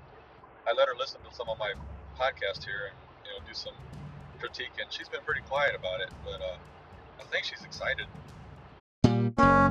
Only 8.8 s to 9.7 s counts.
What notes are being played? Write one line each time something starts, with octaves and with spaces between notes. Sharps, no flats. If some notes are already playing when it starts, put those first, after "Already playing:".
A#2 G3
F#1 A#3 C#4